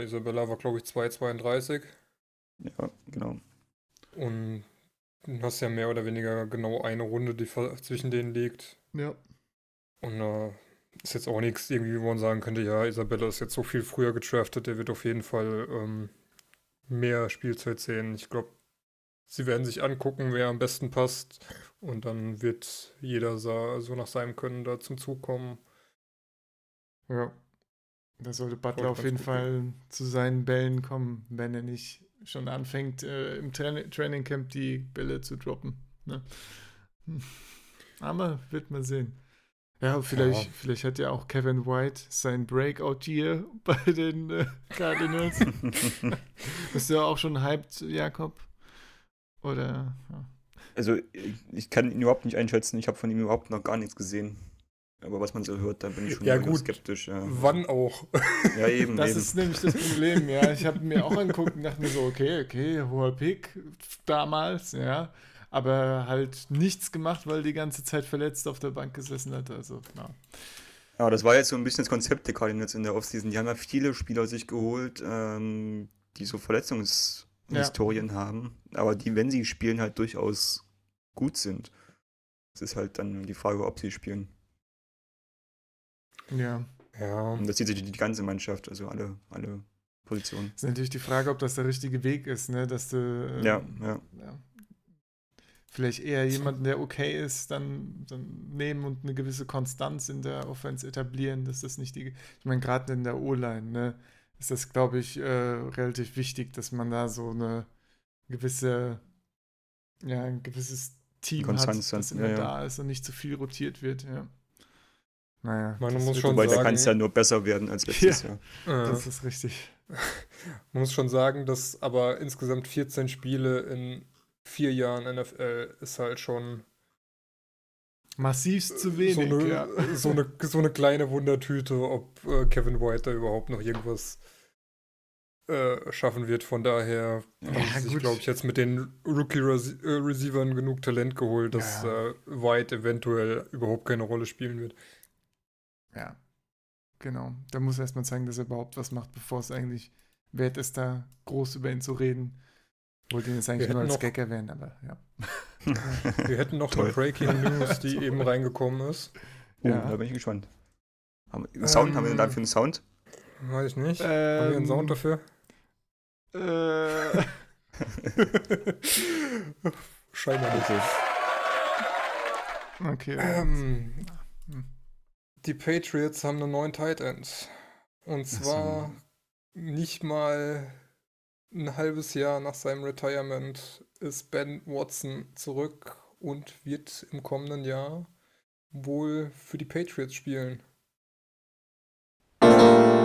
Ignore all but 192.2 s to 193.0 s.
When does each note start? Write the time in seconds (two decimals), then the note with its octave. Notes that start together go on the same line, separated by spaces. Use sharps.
192.42 A#2 A3 A#3 D4 F4
192.50 C4
192.59 G3 A#3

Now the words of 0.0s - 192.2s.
Isabella war, glaube ich, 2,32 Ja, genau. und du hast ja mehr oder weniger genau eine Runde, die zwischen denen liegt. Ja. Und äh, ist jetzt auch nichts irgendwie, wo man sagen könnte, ja, Isabella ist jetzt so viel früher gedraftet, der wird auf jeden Fall ähm, mehr Spielzeit sehen. Ich glaube, sie werden sich angucken, wer am besten passt und dann wird jeder so nach seinem Können da zum Zug kommen. Ja. Da sollte Butler auf jeden gut Fall zu seinen Bällen kommen, wenn er nicht schon anfängt, äh, im Tra Training Camp die Bälle zu droppen. Ne? Hm. Aber wird man sehen. Ja, vielleicht, Ja. vielleicht hat ja auch Kevin White sein Breakout-Year bei den äh, Cardinals. Bist du ja auch schon hyped, Jakob? Oder? Ja. Also ich kann ihn überhaupt nicht einschätzen. Ich habe von ihm überhaupt noch gar nichts gesehen. Aber was man so hört, da bin ich schon Ja, gut. skeptisch. Ja, Wann auch? ja eben. Das eben. ist nämlich das Problem, ja. Ich habe mir auch angeguckt und dachte mir so, okay, okay, hoher Pick damals, ja. Aber halt nichts gemacht, weil die ganze Zeit verletzt auf der Bank gesessen hat. Also, na. Aber das war jetzt so ein bisschen das Konzept der Cardinals in der Offseason. Die haben ja viele Spieler sich geholt, ähm, die so Verletzungshistorien ja. haben, aber die, wenn sie spielen, halt durchaus gut sind. Es ist halt dann die Frage, ob sie spielen. Ja. Ja. Und das sieht sich die, ganze Mannschaft, also alle, alle Positionen. Ist natürlich die Frage, ob das der richtige Weg ist, ne? Dass du. Ähm, ja, ja, ja. Vielleicht eher jemanden, der okay ist, dann, dann nehmen und eine gewisse Konstanz in der Offense etablieren, dass das nicht die. Ich meine, gerade in der O-Line, ne, ist das, glaube ich, äh, relativ wichtig, dass man da so eine gewisse, ja, ein gewisses Team Konstanz hat, das immer ja, da ist und nicht zu viel rotiert wird, ja. Naja, man muss schon Wobei, sagen, da kann es ja nur besser werden als letztes ja, Jahr. Das ist richtig. Man muss schon sagen, dass aber insgesamt 14 Spiele in vier Jahren NFL ist halt schon massivst zu wenig. So eine, ja. so eine, so eine kleine Wundertüte, ob äh, Kevin White da überhaupt noch irgendwas äh, schaffen wird. Von daher ja, haben sie sich, glaube ich, jetzt mit den Rookie-Receivern genug Talent geholt, dass ja. äh, White eventuell überhaupt keine Rolle spielen wird. Ja, genau. Da muss er erstmal zeigen, dass er überhaupt was macht, bevor es eigentlich wert ist, da groß über ihn zu reden. Wollte ihn jetzt eigentlich nur als Gag erwähnen, aber ja. Wir hätten noch eine Breaking News, die eben reingekommen ist. Oh, ja. da bin ich gespannt. Haben, Sound, ähm, haben wir denn dafür einen Sound? Weiß ich nicht. Ähm, haben wir einen Sound dafür? Äh. Scheinbar nicht. Okay. Ähm, hm. Die Patriots haben einen neuen Tight End. Und zwar so. nicht mal ein halbes Jahr nach seinem Retirement ist Ben Watson zurück und wird im kommenden Jahr wohl für die Patriots spielen.